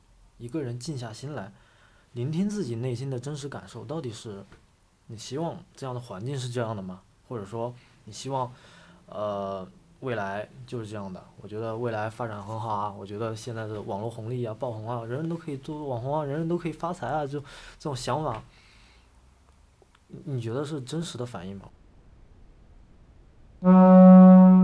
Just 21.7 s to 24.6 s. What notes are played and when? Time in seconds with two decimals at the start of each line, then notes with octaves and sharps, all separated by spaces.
23.64 F#3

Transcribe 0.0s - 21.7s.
一个人静下心来，聆听自己内心的真实感受？到底是你希望这样的环境是这样的吗？或者说你希望呃？未来就是这样的，我觉得未来发展很好啊！我觉得现在的网络红利啊、爆红啊，人人都可以做网红啊，人人都可以发财啊，就这种想法，你觉得是真实的反应吗？